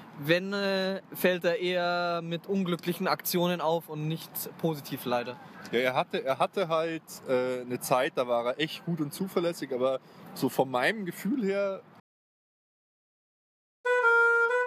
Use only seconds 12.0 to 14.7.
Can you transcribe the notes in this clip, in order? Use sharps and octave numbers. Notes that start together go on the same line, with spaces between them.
B4
A#4
B4